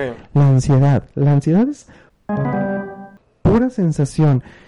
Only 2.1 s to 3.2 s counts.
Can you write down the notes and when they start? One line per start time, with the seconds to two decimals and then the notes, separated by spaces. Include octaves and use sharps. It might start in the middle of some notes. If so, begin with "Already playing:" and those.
2.29 G#3
2.37 C#3
2.45 B3
2.53 G3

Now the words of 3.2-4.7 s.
pura sensación